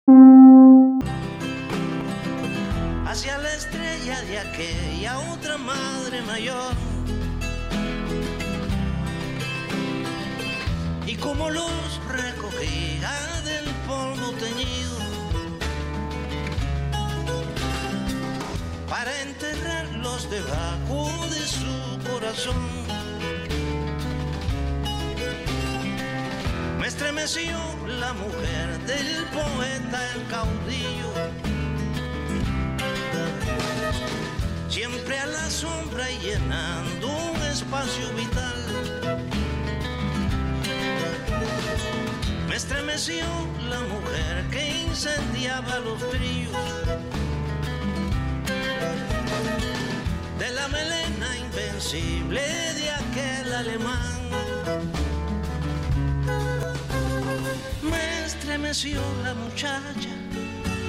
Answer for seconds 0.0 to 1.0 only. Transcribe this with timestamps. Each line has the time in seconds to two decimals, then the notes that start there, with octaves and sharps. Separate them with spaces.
0.08 C4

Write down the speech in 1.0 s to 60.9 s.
hacia la estrella de aquella otra madre mayor. Y como los recogía del polvo teñido para enterrarlos debajo de su corazón. Me estremeció la mujer del poeta, el caudillo. Siempre a la sombra y llenando un espacio vital. Me estremeció la mujer que incendiaba los trillos de la melena invencible de aquel alemán. Me estremeció la muchacha,